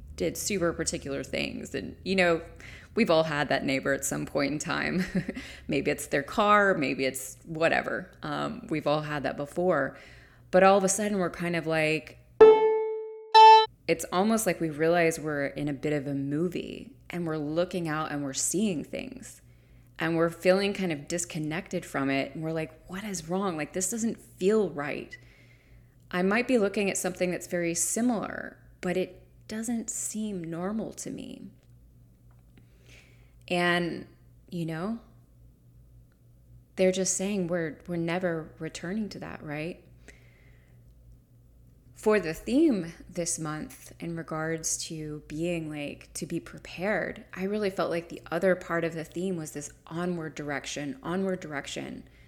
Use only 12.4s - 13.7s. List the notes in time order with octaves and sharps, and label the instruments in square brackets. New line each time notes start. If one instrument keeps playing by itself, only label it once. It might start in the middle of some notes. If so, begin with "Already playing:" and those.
[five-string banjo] A4
[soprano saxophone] A4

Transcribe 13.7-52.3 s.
it's almost like we realize we're in a bit of a movie and we're looking out and we're seeing things and we're feeling kind of disconnected from it and we're like what is wrong? Like this doesn't feel right. I might be looking at something that's very similar but it doesn't seem normal to me. And you know they're just saying we're we're never returning to that right for the theme this month in regards to being like to be prepared, I really felt like the other part of the theme was this onward direction, onward direction.